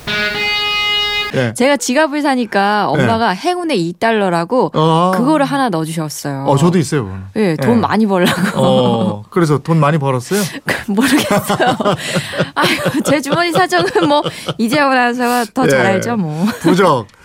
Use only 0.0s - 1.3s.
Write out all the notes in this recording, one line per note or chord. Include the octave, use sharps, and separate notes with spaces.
G#3
G#4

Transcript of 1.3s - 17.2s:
예. 제가 지갑을 사니까 엄마가 행운의 2달러라고 어. 그거를 하나 넣어주셨어요. 어, 저도 있어요. 예, 돈 예. 많이 벌라고. 어, 그래서 돈 많이 벌었어요? 모르겠어요. 아유, 제 주머니 사정은 뭐 이재원 아나운서가 더잘 예. 알죠, 뭐. 부적.